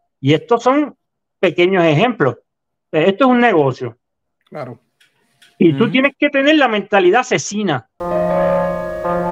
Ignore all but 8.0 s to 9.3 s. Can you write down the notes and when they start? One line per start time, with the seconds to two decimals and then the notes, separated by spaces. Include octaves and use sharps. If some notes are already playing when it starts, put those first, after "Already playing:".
Already playing: F3
8.11 D#5
8.30 C#5
9.04 F3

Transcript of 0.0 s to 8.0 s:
Y estos son pequeños ejemplos. Esto es un negocio. Claro. Y tú tienes que tener la mentalidad asesina.